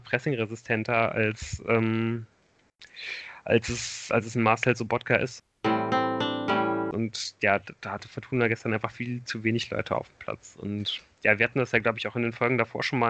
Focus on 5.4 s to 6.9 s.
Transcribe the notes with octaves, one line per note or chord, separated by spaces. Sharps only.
A2 E3 G3 C4
C4
D4
A2 E3 G3 C#4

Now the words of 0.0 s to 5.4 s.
pressingresistenter als ähm, als es, als es ein Marcel Sobotka ist.